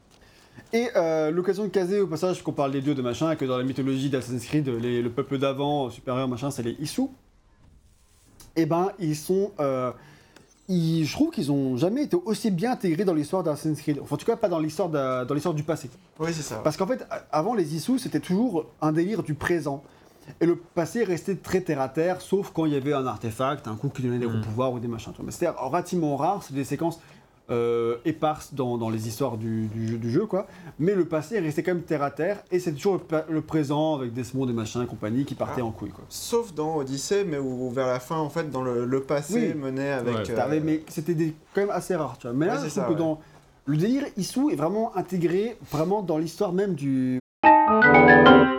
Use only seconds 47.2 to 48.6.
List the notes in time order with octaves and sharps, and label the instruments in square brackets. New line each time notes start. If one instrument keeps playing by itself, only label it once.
[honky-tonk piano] D#4 [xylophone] G#5 A5 A#6
[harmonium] A3 [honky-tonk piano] D#6
[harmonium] E2 D3 B3 [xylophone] F#6 B6
[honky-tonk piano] G5 [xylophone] C#7
[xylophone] G#6 A6
[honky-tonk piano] C4 G4 [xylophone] F6 G7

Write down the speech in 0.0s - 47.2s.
Et euh, l'occasion de caser au passage qu'on parle des dieux de machin, et que dans la mythologie d'Assassin's Creed, les- le peuple d'avant, supérieur machin, c'est les Issus. Et ben ils sont... euh, ils- je trouve qu'ils ont jamais été aussi bien intégrés dans l'histoire d'Assassin's Creed. Enfin, en tout cas, pas dans l'histoire dans l'histoire du passé. Oui, c'est ça. Parce qu'en fait, avant les Issus, c'était toujours un délire du présent. Et le passé restait très terre à terre, sauf quand il y avait un artefact, un coup qui donnait des gros Mm. pouvoirs ou des machins. Mais c'était relativement rare, c'est des séquences euh, éparses dans, dans les histoires du, du jeu- du jeu, quoi. Mais le passé restait quand même terre à terre, et c'est toujours le, présent avec Desmond, des machins et compagnie qui partaient Ah. en couille, quoi. Sauf dans Odyssey, mais où, vers la fin, en fait, dans le, le passé Oui. mené avec. Ouais. euh, mais c'était quand même assez rare, tu vois. Mais là, Ouais, je c'est trouve ça, que ouais. dans le délire Issou est vraiment intégré vraiment dans l'histoire même du.